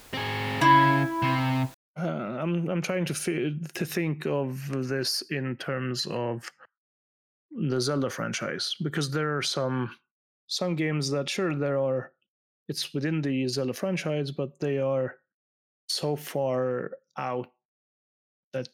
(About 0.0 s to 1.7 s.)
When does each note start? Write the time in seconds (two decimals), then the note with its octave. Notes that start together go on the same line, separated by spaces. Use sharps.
0.14 C4 G#4
0.61 C#3 E4
1.22 C3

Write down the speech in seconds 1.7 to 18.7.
uh, i'm i'm trying to fi- to think of this in terms of the zelda franchise because there are some some games that sure there are it's within the zelda franchise but they are so far out that